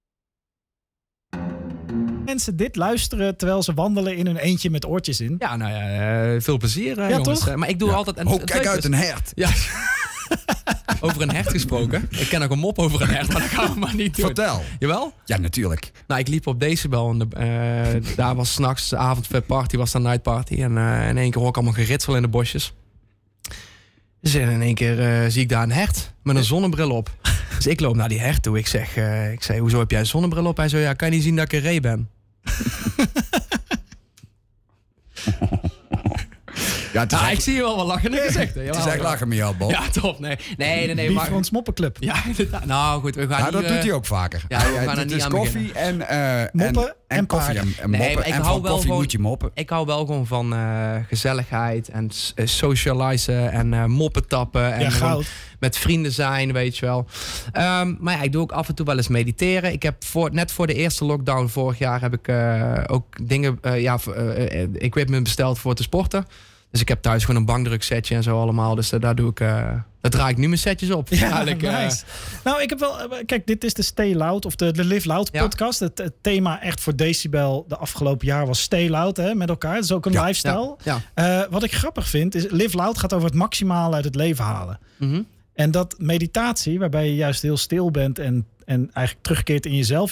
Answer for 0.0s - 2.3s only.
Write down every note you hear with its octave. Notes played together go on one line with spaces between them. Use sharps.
F2
E2
E2
A#2
E1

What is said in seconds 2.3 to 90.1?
mensen dit luisteren terwijl ze wandelen in hun eentje met oortjes in? Ja, nou ja, eh, veel plezier, eh, Ja, jongens. toch? Maar ik doe Ja. altijd... En oh, kijk uit, een hert. Ja. over een hert gesproken. Ik ken ook een mop over een hert, maar dat gaan we maar niet doen. Vertel. Jawel? Ja, natuurlijk. Nou, ik liep op Decibel en de, eh, daar was s'nachts de avond party, was dan night party. En eh, in één keer hoor ik allemaal geritsel in de bosjes. Dus in één keer eh, zie ik daar een hert met een zonnebril op. Dus ik loop naar die hert toe. Ik zeg, ik zei, hoezo heb jij een zonnebril op? Hij zo, ja, kan je niet zien dat ik een ree ben? Ja, het is, Nou, ik zie je wel wat lachende gezichten. het is echt lachen met jou, Bob. Ja, top. Nee, nee, nee. nee maar, Bifrons Moppenclub. ja, inderdaad. Nou, goed, we gaan Ja, dat eh, doet hij ook vaker. ja, we gaan er het niet is aan koffie en, eh Moppen en, en koffie en, paarden. en Nee, moppen. maar ik en hou van wel koffie gewoon- moet je moppen. Ik hou wel gewoon van eh, gezelligheid en eh, socializen en eh, moppen tappen. En Ja, met vrienden zijn, weet je wel. Ehm, maar ja, ik doe ook af en toe wel eens mediteren. Ik heb voor, net voor de eerste lockdown vorig jaar heb ik eh, ook dingen, eh, ja, eh, eh, equipment besteld voor te sporten. Dus ik heb thuis gewoon een bankdruksetje en zo allemaal. Dus eh, daar doe ik, eh, daar draai ik nu mijn setjes op. Ja, Eigenlijk, eh, nice. nou, ik heb wel. Kijk, dit is de Stay Loud of de, de Live Loud Ja. podcast. Het, het thema echt voor Decibel de afgelopen jaar was Stay Loud hè, met elkaar. Dat is ook een Ja. lifestyle. ja. Wat ik grappig vind is Live Loud gaat over het maximale uit het leven halen. Mhm. En dat meditatie, waarbij je juist heel stil bent en, en eigenlijk terugkeert in jezelf,